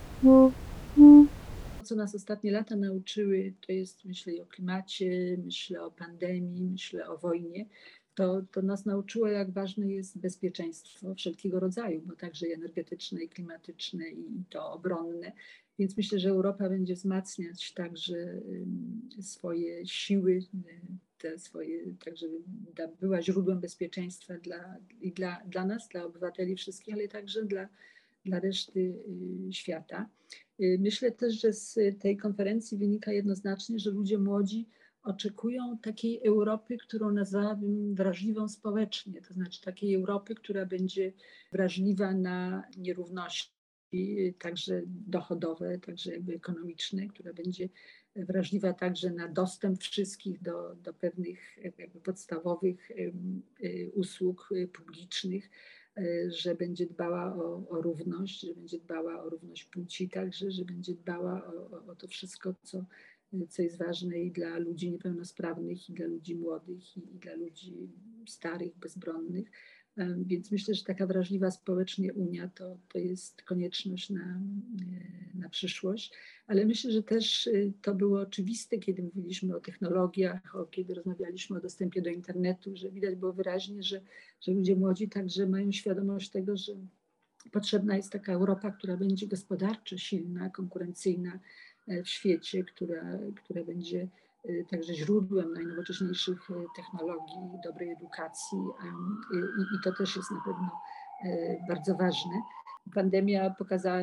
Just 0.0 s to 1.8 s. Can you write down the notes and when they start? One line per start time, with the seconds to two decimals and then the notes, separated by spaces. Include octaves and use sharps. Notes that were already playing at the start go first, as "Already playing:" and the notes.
0.22 C4
0.97 D4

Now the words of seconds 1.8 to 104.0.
co nas ostatnie lata nauczyły, to jest myślę o klimacie, myślę o pandemii, myślę o wojnie, to, to nas nauczyło, jak ważne jest bezpieczeństwo wszelkiego rodzaju, bo także i energetyczne, i klimatyczne, i to obronne. Więc myślę, że Europa będzie wzmacniać także swoje siły te swoje, tak żeby była źródłem bezpieczeństwa dla, i dla, dla nas, dla obywateli wszystkich, ale także dla, dla reszty y, świata. Y, myślę też, że z tej konferencji wynika jednoznacznie, że ludzie młodzi oczekują takiej Europy, którą nazwałabym wrażliwą społecznie, to znaczy takiej Europy, która będzie wrażliwa na nierówności, także dochodowe, także jakby ekonomiczne, która będzie wrażliwa także na dostęp wszystkich do, do pewnych podstawowych y, usług publicznych, y, że będzie dbała o, o, równość, że będzie dbała o równość płci także, że będzie dbała o, o to wszystko, co co jest ważne i dla ludzi niepełnosprawnych, i dla ludzi młodych, i, dla ludzi starych, bezbronnych. Więc myślę, że taka wrażliwa społecznie Unia to, to jest konieczność na, na przyszłość, ale myślę, że też y, to było oczywiste, kiedy mówiliśmy o technologiach, o, kiedy rozmawialiśmy o dostępie do internetu, że widać było wyraźnie, że, że ludzie młodzi także mają świadomość tego, że potrzebna jest taka Europa, która będzie gospodarczo silna, konkurencyjna, E, w świecie, która, która będzie e, także źródłem najnowocześniejszych e, technologii, dobrej edukacji i, i to też jest na pewno bardzo ważne. Pandemia pokazała